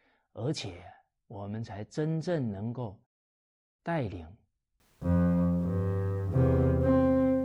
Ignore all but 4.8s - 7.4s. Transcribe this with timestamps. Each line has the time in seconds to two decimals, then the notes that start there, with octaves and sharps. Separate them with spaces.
5.03 F2
5.62 G2
6.31 E2 C3
6.83 C4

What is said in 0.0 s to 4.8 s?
而且我们才真正能够带领